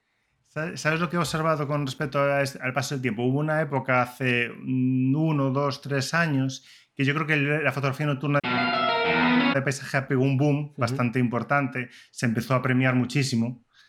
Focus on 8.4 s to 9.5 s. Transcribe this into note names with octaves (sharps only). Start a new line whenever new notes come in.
B2
F5
E5
A#4
E2
B3
C#4